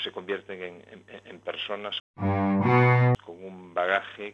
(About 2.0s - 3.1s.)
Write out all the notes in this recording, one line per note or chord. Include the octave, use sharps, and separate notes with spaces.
G2
B2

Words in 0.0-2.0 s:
se convierten en, personas